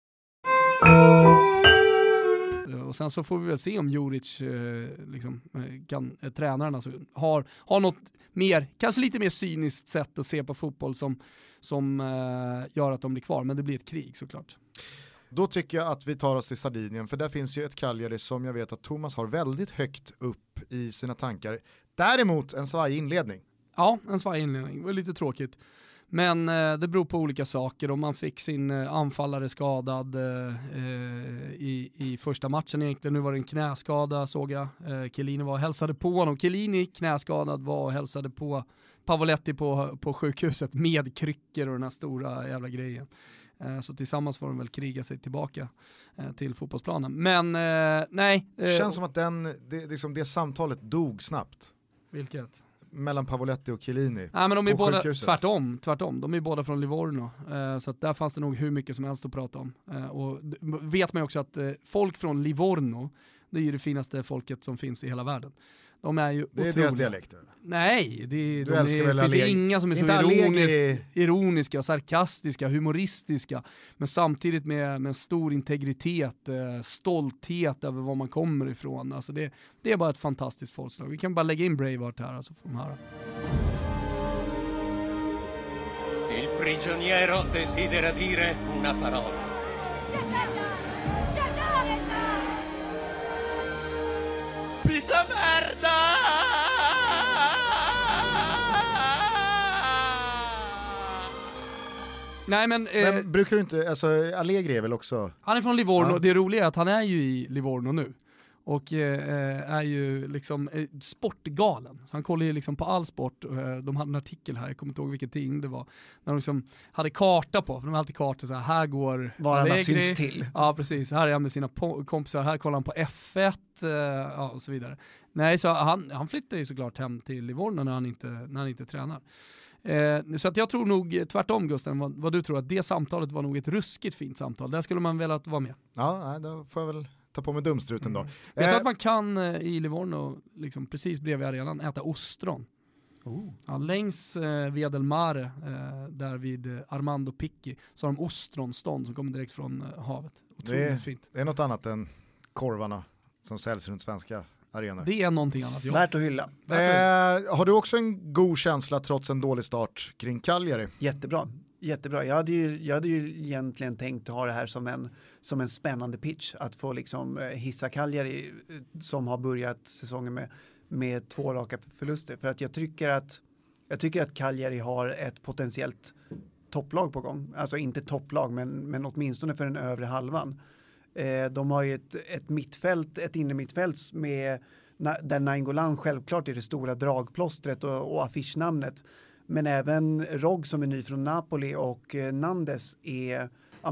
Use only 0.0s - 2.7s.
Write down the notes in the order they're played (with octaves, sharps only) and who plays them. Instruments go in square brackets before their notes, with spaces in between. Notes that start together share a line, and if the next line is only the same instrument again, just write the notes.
[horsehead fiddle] C5
[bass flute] E3 [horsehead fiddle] A#4 [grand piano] E6 D#7
[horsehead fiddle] G4 [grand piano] B5
[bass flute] A4 [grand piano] G6 F7 F#7
[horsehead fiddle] F#4